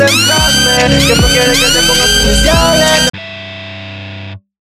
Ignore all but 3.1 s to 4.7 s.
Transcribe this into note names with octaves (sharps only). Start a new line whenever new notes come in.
G2 E5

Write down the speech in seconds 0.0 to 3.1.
en carne Que no quiere que te pongas iniciales